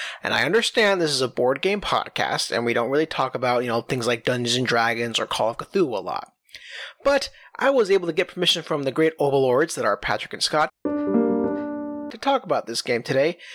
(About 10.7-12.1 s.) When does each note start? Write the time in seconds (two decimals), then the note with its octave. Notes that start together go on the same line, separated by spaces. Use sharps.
10.85 D4
11.07 G3
11.14 A#3
11.29 G3
11.44 D4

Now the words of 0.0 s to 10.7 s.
And I understand this is a board game podcast and we don't really talk about, you know, things like Dungeons and Dragons or Call of Cthulhu a lot. But I was able to get permission from the great overlords that are Patrick and Scott